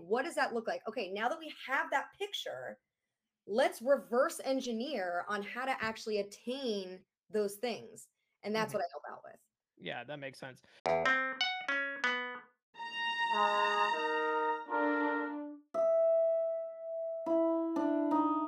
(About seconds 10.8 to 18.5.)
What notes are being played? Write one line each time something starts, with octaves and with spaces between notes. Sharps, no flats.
E2
C4
F#5
C#4
B3
A#5
G#3
D#4 A#4
D4 F4 A4 A#4
E5
E4
D4
D#4